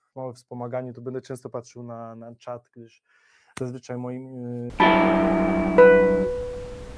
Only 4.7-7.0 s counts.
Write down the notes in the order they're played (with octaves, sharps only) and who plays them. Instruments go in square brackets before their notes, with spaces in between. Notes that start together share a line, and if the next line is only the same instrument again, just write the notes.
[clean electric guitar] G2 F#3 E4 [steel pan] A5 B5
[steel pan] B4